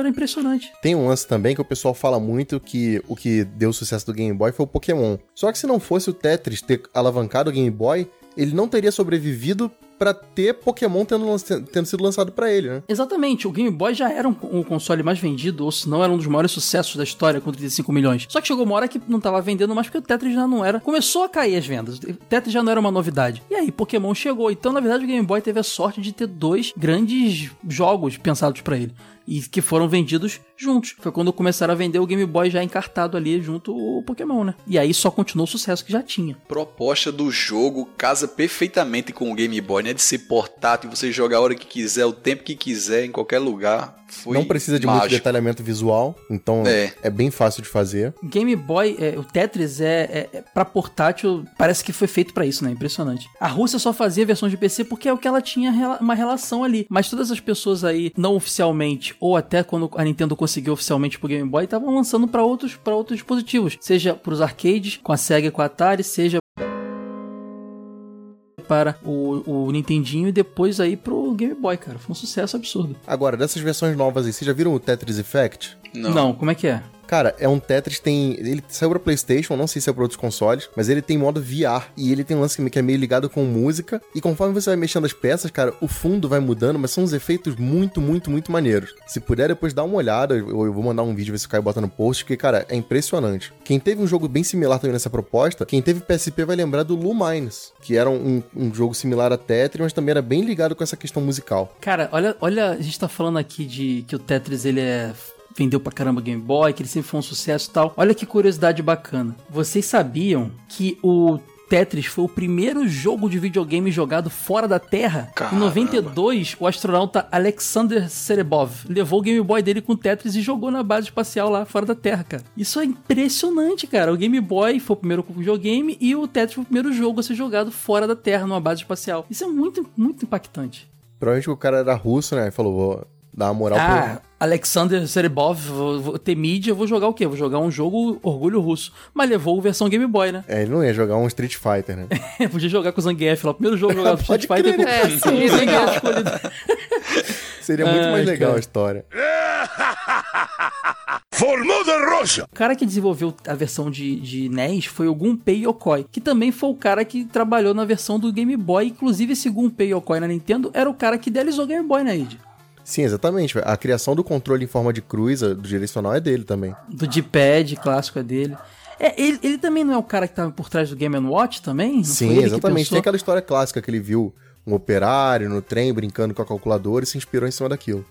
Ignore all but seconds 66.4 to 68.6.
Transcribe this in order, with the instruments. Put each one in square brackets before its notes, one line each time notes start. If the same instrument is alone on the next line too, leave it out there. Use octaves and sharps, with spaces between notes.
[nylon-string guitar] G#3 C4 B4 D5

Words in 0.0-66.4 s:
Era impressionante. Tem um lance também que o pessoal fala muito que o que deu sucesso do Game Boy foi o Pokémon. Só que se não fosse o Tetris ter alavancado o Game Boy, ele não teria sobrevivido pra ter Pokémon tendo, tendo sido lançado pra ele, né? Exatamente, o Game Boy já era um, um console mais vendido, ou se não era um dos maiores sucessos da história com 35 milhões. Só que chegou uma hora que não tava vendendo mais porque o Tetris já não era. Começou a cair as vendas. O Tetris já não era uma novidade. E aí Pokémon chegou. Então, na verdade, o Game Boy teve a sorte de ter dois grandes jogos pensados pra ele. E que foram vendidos juntos. Foi quando começaram a vender o Game Boy já encartado ali junto o Pokémon, né? E aí só continuou o sucesso que já tinha. Proposta do jogo casa perfeitamente com o Game Boy, né? De ser portátil, você jogar a hora que quiser, o tempo que quiser, em qualquer lugar. Foi não precisa de muito mágico. detalhamento visual, então É. é. bem fácil de fazer. Game Boy, é, o Tetris é, é, é para portátil, parece que foi feito pra isso, né? Impressionante. A Rússia só fazia versões de PC porque é o que ela tinha rela- uma relação ali. Mas todas as pessoas aí, não oficialmente, ou até quando a Nintendo conseguiu oficialmente pro Game Boy, estavam lançando pra outros, pra outros dispositivos. Seja pros arcades, com a Sega e com a Atari, seja